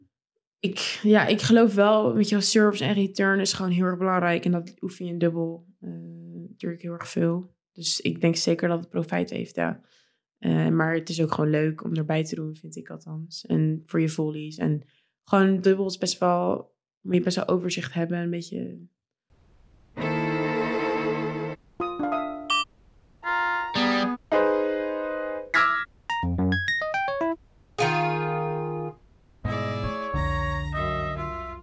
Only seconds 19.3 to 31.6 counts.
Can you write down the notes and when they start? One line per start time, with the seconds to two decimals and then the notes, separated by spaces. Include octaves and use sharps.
19.96 D#3 A#3 E4 A4 C5
21.80 F4 D#6
21.99 D4 F5
22.12 E5 F5 D#6
22.50 D6 G7
23.25 F4 A#5
23.76 G3 B3 G#4
24.32 D#4 G#4 B4 C5
25.54 D6 E6 F6 G#6 A#6 B6
26.10 A#5
26.23 F2
26.38 F#2
26.52 G#6
26.68 A#6
26.82 D#5
26.94 G5
27.08 C#5
27.21 E4
27.79 D#3 F4 G#4
29.45 G#2 B2 G3 E4 G#4 D5 D#5
29.84 A3 C#5
30.14 C2 F2 D3 A#5 A#6
30.74 F#2 D#5 E5
31.16 F4 E5